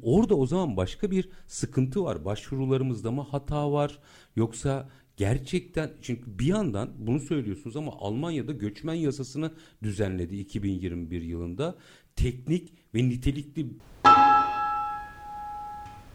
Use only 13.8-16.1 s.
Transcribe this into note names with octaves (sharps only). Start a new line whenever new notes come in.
G#5 E6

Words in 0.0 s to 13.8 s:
orada o zaman başka bir sıkıntı var. Başvurularımızda mı hata var yoksa gerçekten çünkü bir yandan bunu söylüyorsunuz ama Almanya'da göçmen yasasını düzenledi 2021 yılında. Teknik ve nitelikli